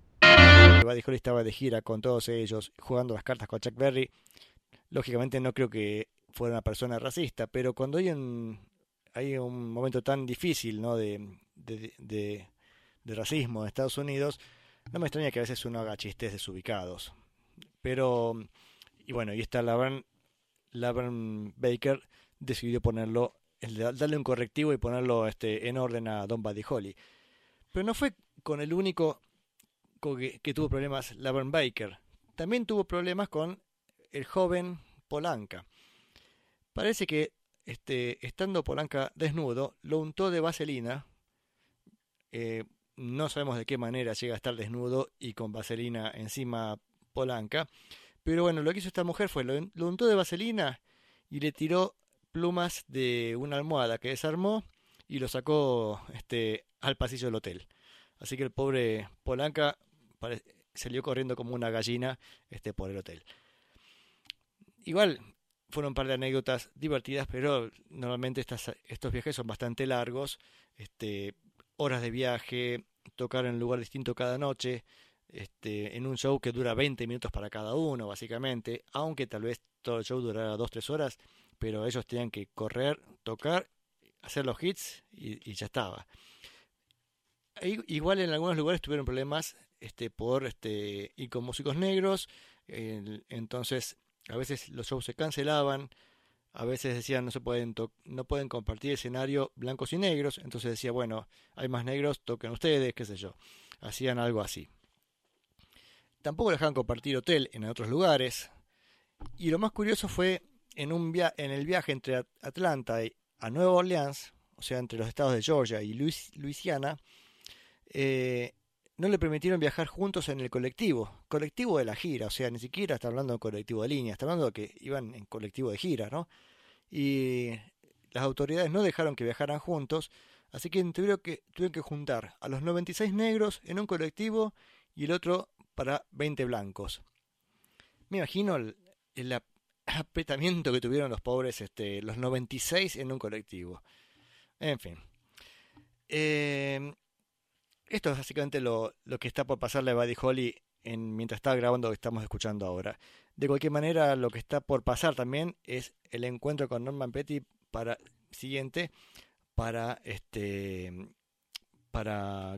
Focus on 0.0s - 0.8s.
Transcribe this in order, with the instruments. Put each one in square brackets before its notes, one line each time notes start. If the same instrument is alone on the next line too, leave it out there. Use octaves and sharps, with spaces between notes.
[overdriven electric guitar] F4 D#5
[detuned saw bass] F2 [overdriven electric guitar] D4